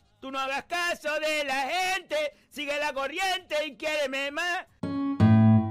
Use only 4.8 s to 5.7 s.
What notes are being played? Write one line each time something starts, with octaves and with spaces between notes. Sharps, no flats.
C#4
A2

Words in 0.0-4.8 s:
tú no hagas caso de la gente, sigue la corriente y quiéreme más.